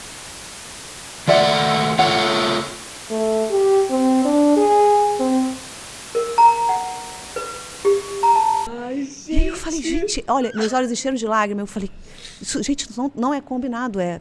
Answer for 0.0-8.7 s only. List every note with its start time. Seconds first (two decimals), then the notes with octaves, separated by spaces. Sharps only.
1.28 D#3 A3 F4 D5 E5 F#5
1.99 A3 F4 A4 C#5 F#5
3.10 A3
3.51 G4
3.90 C4
4.25 D4
4.57 G#4
5.20 C4
6.15 A#4
6.38 A#5
6.69 F#5
7.36 B4
7.85 G4
8.23 A#5
8.36 A5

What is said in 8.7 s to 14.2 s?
Ai, E aí eu falei, gente, olha, meus olhos encheram de lágrimas. Eu falei, isso, gente, não, não é combinado, é.